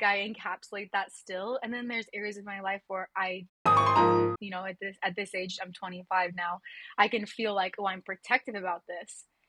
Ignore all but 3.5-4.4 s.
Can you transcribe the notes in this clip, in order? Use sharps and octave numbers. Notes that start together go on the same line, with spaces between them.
G#1 D#6
C#6
C6
G#2 F3 A#3 A#5